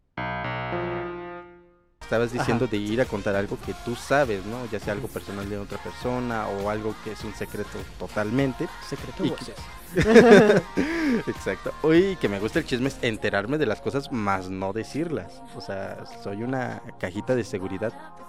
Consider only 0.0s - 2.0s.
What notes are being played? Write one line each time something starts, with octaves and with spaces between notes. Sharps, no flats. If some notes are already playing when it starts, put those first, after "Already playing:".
B1
B1
F3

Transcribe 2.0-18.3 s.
estabas diciendo, de ir a contar algo que tú sabes, ¿no? Ya sea algo personal de otra persona o algo que es un secreto totalmente. Secreto Y voces. Exacto. Hoy que me gusta el chisme es enterarme de las cosas, más no decirlas. O sea, soy una cajita de seguridad